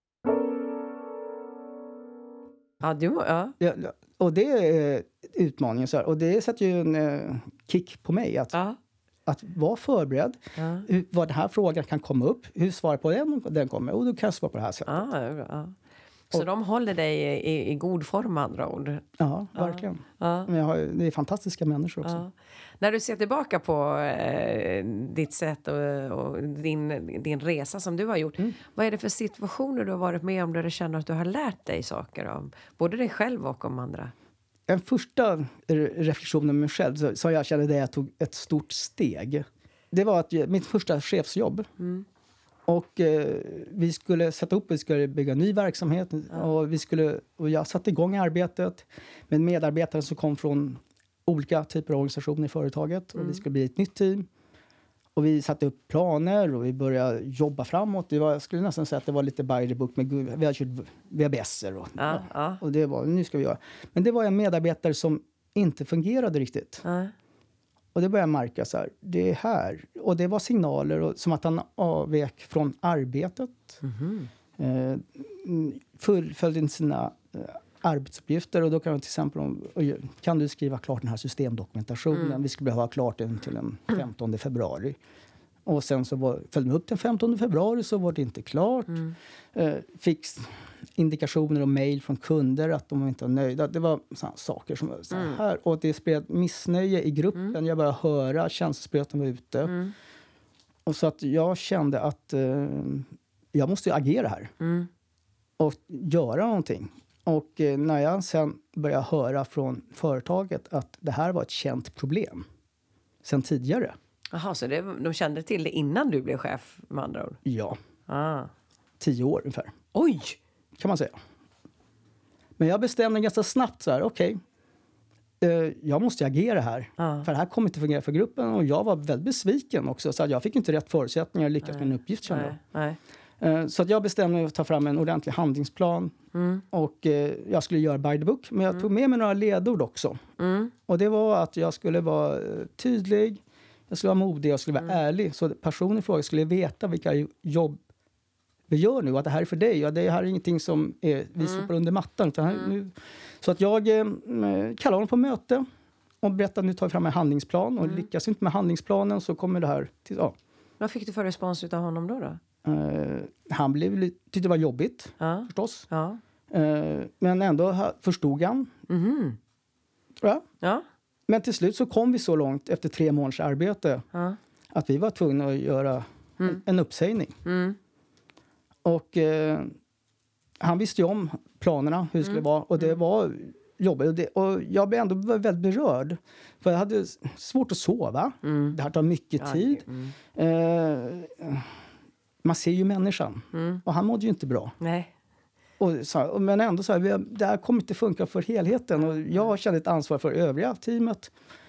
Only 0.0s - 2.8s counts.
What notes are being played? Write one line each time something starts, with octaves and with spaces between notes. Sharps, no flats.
B3 C#4 A4 A#4 D5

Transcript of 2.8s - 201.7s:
Ja, du. Ja, och det är utmaningen. Så här. Och det sätter ju en eh, kick på mig. Att, ja. att vara förberedd. Ja. Hur, vad den här frågan kan komma upp. Hur svarar på den den kommer? Och då kan jag svara på det här sättet. Ja. Så de håller dig i, i, i god form med andra ord? Ja, verkligen. Ja. Men jag har, det är fantastiska människor också. Ja. När du ser tillbaka på eh, ditt sätt och, och din, din resa som du har gjort. Mm. Vad är det för situationer du har varit med om där du känner att du har lärt dig saker om både dig själv och om andra? En första re- reflektion med mig själv, som jag kände där jag tog ett stort steg. Det var att mitt första chefsjobb. Och eh, vi skulle sätta upp, vi skulle bygga ny verksamhet. Och, vi skulle, och jag satte igång arbetet med medarbetare som kom från olika typer av organisationer i företaget. Och vi skulle bli ett nytt team. Och vi satte upp planer och vi började jobba framåt. Det var, jag skulle nästan säga att det var lite by the book. Med, Gud- vi hade kört VBSer och, Ja, ja. och det var, nu ska vi göra. Men det var en medarbetare som inte fungerade riktigt. Ja. Och det började jag märka så här, det är här. Och det var signaler och, som att han avvek från arbetet. Eh, mm, fullföljde inte sina eh, arbetsuppgifter. Och då kan man till exempel, kan du skriva klart den här systemdokumentationen? Vi skulle behöva klart den till den 15 februari. Och sen så var, följde man upp den 15 februari så var det inte klart. Eh, fick indikationer och mejl från kunder att de inte var nöjda. Det var saker som var så här. Och det spred missnöje i gruppen. Jag började höra känselspröten var ute. Och så att jag kände att eh, jag måste ju agera här. Och göra någonting. Och eh, när jag sen började höra från företaget att det här var ett känt problem sen tidigare. Jaha, så det, de kände till det innan du blev chef med andra ord? Ja, Ah. tio år ungefär. Oj! kan man säga. Men jag bestämde ganska snabbt så här, okej. eh, jag måste agera här. Ja. För det här kommer inte fungera för gruppen. Och jag var väldigt besviken också. Så jag fick inte rätt förutsättningar att lyckas med min uppgift kände jag. Eh, Så att jag bestämde mig för att ta fram en ordentlig handlingsplan. Och eh, jag skulle göra by the book. Men jag tog med mig några ledord också. Och det var att jag skulle vara eh, tydlig, jag skulle vara modig, jag skulle vara ärlig. Så personen i fråga skulle veta vilka jo- jobb vi gör nu. Att det här är för dig. Ja, det här är ingenting som är, vi sopar under mattan. Utan här, nu, så att jag eh, kallade honom på möte och berättade att nu tar vi fram en handlingsplan. Och lyckas vi inte med handlingsplanen så kommer det här till... Ja, Vad fick du för respons utav honom då? då? Eh, han blev, tyckte det var jobbigt Ja. förstås. Ja. Eh, men ändå förstod han. Mhm. Tror jag. Ja. Men till slut så kom vi så långt efter tre månaders arbete Ja. att vi var tvungna att göra en, en uppsägning. Mm. Och eh, han visste ju om planerna, hur det skulle vara. Och det var jobbigt. Och, det, och jag blev ändå väldigt berörd. För jag hade svårt att sova. Det här tar mycket tid. Mm. Man ser ju människan. Och han mådde ju inte bra. Nej. Och så, men ändå så här, det här kommer inte funka för helheten. Och jag kände ett ansvar för övriga teamet.